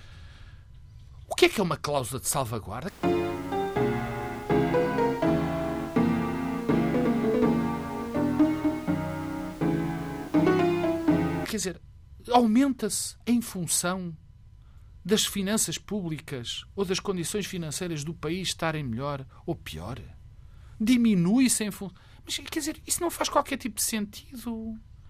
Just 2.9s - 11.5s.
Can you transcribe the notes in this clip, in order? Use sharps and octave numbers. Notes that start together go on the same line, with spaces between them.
F#2 D3 F4
G4
C2 A#2 G#4
C#2 C3 E3 G#4
B4
A#4
D#2 C#3 E3 E4
F2 C3 E3 A#3
C#2 C#3 E3 A#3
B3
A#3
A3
B3
E2 C#3 E3 A#3
E2 B2 D4
D#4
D#4
F#2 D#3
D2 C#3 E3
G2 E3 D#4
F#4
F4
E4
F2 C#3 E3 D#4